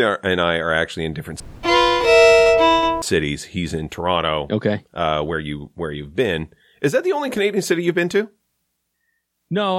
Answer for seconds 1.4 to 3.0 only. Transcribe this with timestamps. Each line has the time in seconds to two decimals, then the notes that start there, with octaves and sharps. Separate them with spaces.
1.65 F4 B4
2.02 A#4 E5
2.58 E4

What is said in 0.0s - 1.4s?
and I are actually in different